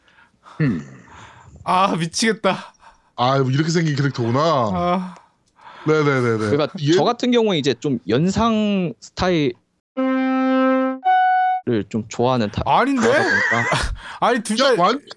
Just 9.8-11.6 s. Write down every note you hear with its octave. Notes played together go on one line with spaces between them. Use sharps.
C4
F#5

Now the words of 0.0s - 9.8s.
음. 아 미치겠다. 아, 이렇게 생긴 캐릭터구나. 아 네네네네. 그러니까 얘- 저 같은 경우에 이제 좀 연상 스타일을